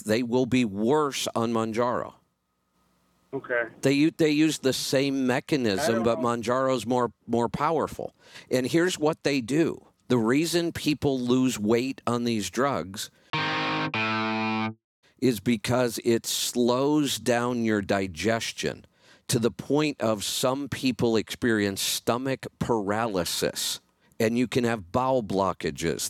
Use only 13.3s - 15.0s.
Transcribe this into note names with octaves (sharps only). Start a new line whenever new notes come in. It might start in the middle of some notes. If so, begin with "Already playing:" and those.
D#3 C4
A2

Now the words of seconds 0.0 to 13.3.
They will be worse on Mounjaro. Okay. They they use the same mechanism, but know. Mounjaro's more more powerful. And here's what they do: the reason people lose weight on these drugs